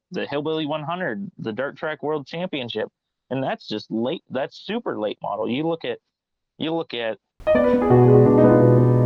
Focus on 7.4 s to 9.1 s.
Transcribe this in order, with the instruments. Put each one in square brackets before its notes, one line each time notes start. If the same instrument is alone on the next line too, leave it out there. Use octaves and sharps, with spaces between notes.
[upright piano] D#5
[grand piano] B3 [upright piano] D5
[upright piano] B4
[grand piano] B3
[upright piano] G#4
[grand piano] B2 [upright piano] F#4
[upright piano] G#4
[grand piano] G#3
[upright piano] F#4
[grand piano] B2 [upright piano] D4
[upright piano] D#4
[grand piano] B3
[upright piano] F4
[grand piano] B2
B3